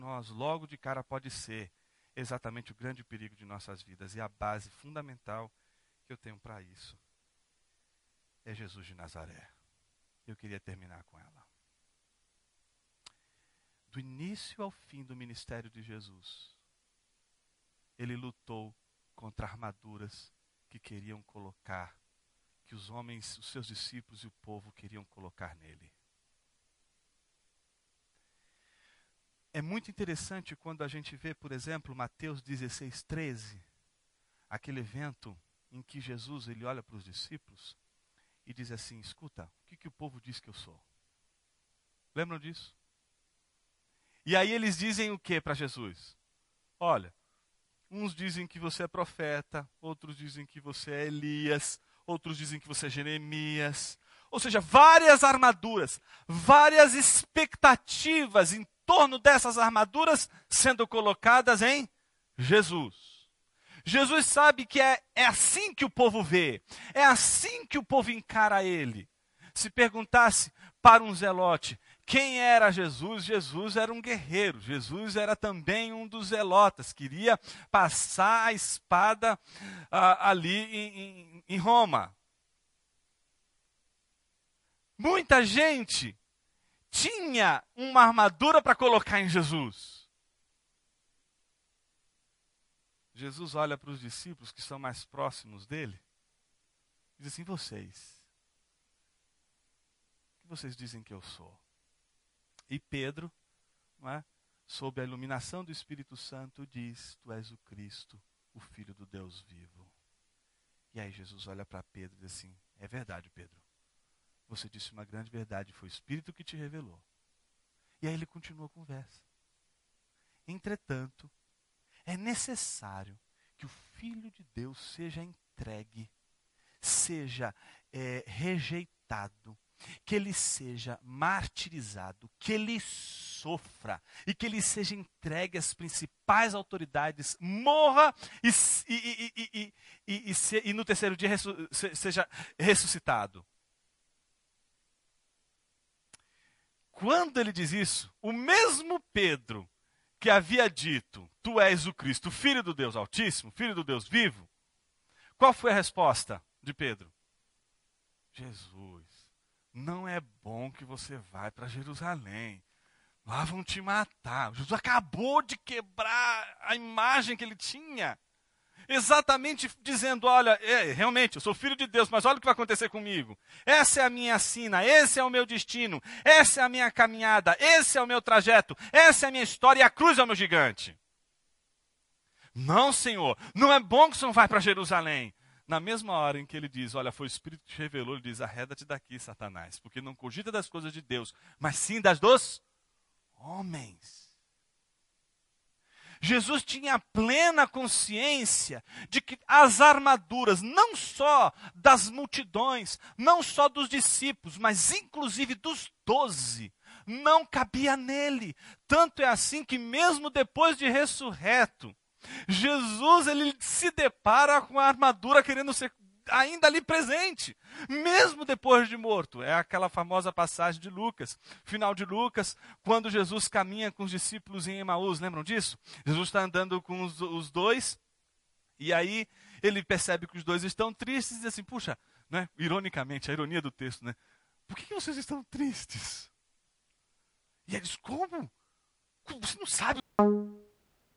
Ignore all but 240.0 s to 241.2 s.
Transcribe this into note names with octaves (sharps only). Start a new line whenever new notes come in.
G#3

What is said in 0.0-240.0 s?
nós, logo de cara pode ser exatamente o grande perigo de nossas vidas e a base fundamental que eu tenho para isso é Jesus de Nazaré. Eu queria terminar com ela. Do início ao fim do ministério de Jesus, ele lutou contra armaduras que queriam colocar, que os homens, os seus discípulos e o povo queriam colocar nele. É muito interessante quando a gente vê, por exemplo, Mateus 16, 13, aquele evento em que Jesus ele olha para os discípulos e diz assim: Escuta, o que, que o povo diz que eu sou? Lembram disso? E aí eles dizem o que para Jesus? Olha, uns dizem que você é profeta, outros dizem que você é Elias, outros dizem que você é Jeremias. Ou seja, várias armaduras, várias expectativas em torno dessas armaduras sendo colocadas em Jesus. Jesus sabe que é, é assim que o povo vê, é assim que o povo encara ele. Se perguntasse para um zelote quem era Jesus, Jesus era um guerreiro, Jesus era também um dos zelotas, queria passar a espada ah, ali em, em, em Roma. Muita gente tinha uma armadura para colocar em Jesus. Jesus olha para os discípulos que são mais próximos dele e diz assim: Vocês, o que vocês dizem que eu sou? E Pedro, é, sob a iluminação do Espírito Santo, diz: Tu és o Cristo, o Filho do Deus vivo. E aí Jesus olha para Pedro e diz assim: É verdade, Pedro. Você disse uma grande verdade, foi o Espírito que te revelou. E aí ele continua a conversa. Entretanto, é necessário que o Filho de Deus seja entregue, seja é, rejeitado, que ele seja martirizado, que ele sofra e que ele seja entregue às principais autoridades, morra e, e, e, e no terceiro dia seja ressuscitado. Quando ele diz isso, o mesmo Pedro que havia dito: Tu és o Cristo, filho do Deus Altíssimo, filho do Deus vivo, qual foi a resposta de Pedro? Jesus, não é bom que você vá para Jerusalém. Lá vão te matar. Jesus acabou de quebrar a imagem que ele tinha exatamente dizendo: olha, é, realmente, eu sou filho de Deus, mas olha o que vai acontecer comigo. Essa é a minha sina, esse é o meu destino, essa é a minha caminhada, esse é o meu trajeto, essa é a minha história e a cruz é o meu gigante. Não, Senhor, não é bom que o Senhor vá para Jerusalém. Na mesma hora em que ele diz, olha, foi o Espírito que te revelou, ele diz, arreda-te daqui, Satanás, porque não cogita das coisas de Deus, mas sim das dos homens. Jesus tinha plena consciência de que as armaduras, não só das multidões, não só dos discípulos, mas inclusive dos doze, não cabia nele. Tanto é assim que, mesmo depois de ressurreto, Jesus ele se depara com a armadura querendo ser ainda ali presente, mesmo depois de morto. É aquela famosa passagem de Lucas, final de Lucas, quando Jesus caminha com os discípulos em Emaús, lembram disso? Jesus está andando com os, os, dois, e aí ele percebe que os dois estão tristes e diz assim: puxa, né? ironicamente, a ironia do texto, né? Por que vocês estão tristes? E eles, como? Você não sabe